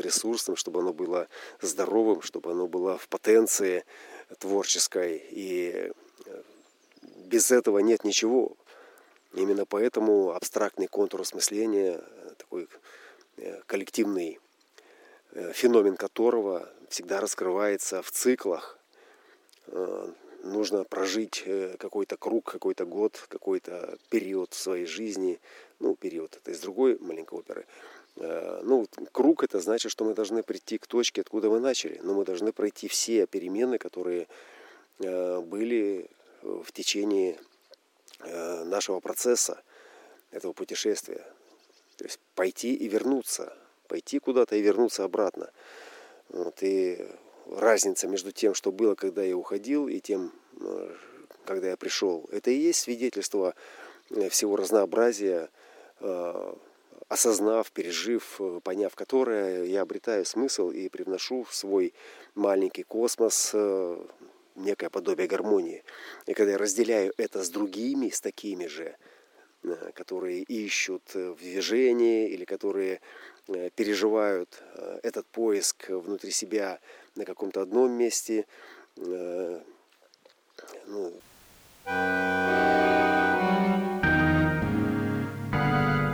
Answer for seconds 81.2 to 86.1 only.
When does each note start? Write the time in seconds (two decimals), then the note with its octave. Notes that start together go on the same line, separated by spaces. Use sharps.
81.87 F#2 B4 G5
82.45 D#4 F#4 G4
83.36 F#3 G3 F#4
84.03 E2 D#3 F3 D#4 A#4 G5
84.62 G#2 C#3 A#3
85.53 G1 A#2 D3 B3 G#4 B4 F5 F#5